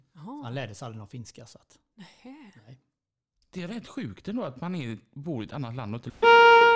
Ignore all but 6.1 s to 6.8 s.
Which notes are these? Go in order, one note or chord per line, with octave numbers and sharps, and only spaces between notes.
A#4